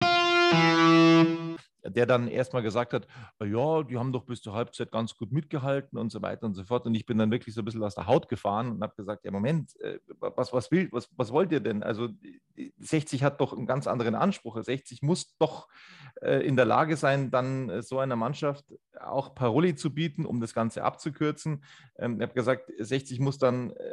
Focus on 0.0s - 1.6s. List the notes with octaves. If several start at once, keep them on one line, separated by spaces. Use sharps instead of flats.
F4
E3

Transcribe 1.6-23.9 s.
der dann erstmal gesagt hat, ja, die haben doch bis zur Halbzeit ganz gut mitgehalten und so weiter und so fort. Und ich bin dann wirklich so ein bisschen aus der Haut gefahren und habe gesagt, ja, Moment, äh, was, was, will, was, was wollt ihr denn? Also 60 hat doch einen ganz anderen Anspruch. 60 muss doch äh, in der Lage sein, dann äh, so einer Mannschaft auch Paroli zu bieten, um das Ganze abzukürzen. Ähm, ich habe gesagt, 60 muss dann